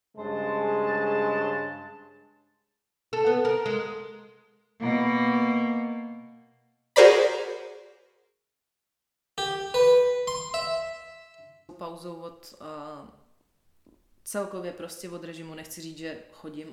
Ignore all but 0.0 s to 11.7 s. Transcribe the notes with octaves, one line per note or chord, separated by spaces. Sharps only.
G2 C#3 G#3 C5 A5
A4
B3
A#4
G#3
B2 A#3
F#4 G#4 A#4 C5 D5 B5
G4
B4
C6
E5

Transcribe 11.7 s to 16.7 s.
pauzou od uh, celkově prostě od režimu nechci říct, že chodím